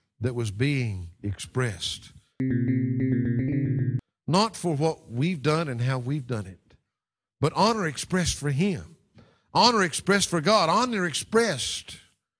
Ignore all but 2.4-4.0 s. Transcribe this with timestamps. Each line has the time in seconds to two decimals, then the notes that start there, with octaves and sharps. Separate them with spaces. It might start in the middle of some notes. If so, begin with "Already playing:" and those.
Already playing: C3
2.51 A#2
2.68 C3
3.00 C3
3.12 A#2
3.25 A#2
3.39 C3
3.48 D3
3.52 C3
3.65 A#2
3.79 A#2